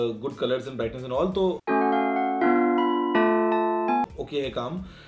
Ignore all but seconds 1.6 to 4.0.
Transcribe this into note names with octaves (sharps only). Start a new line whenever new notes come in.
A3 C#4 F#4 A4 G#5
F#5
F5
F#5
B3 D4 F4 F5
B5
A3 F4 A4 A5
A5
B3 G#5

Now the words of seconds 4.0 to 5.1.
ओके है काम।